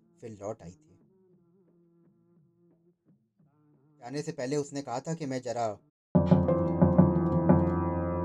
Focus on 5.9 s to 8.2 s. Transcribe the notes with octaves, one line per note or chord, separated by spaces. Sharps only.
F2 D5
F2
E3 C5
E3
F2
F2
E3
E3
F2